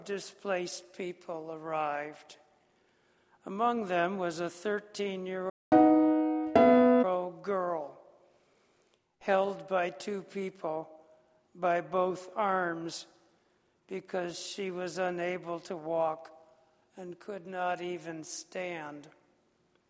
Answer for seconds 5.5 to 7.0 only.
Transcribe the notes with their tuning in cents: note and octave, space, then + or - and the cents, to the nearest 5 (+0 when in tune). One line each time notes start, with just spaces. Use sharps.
D#4 +0 B4 -5 F#5 +0
B3 +15 E5 +40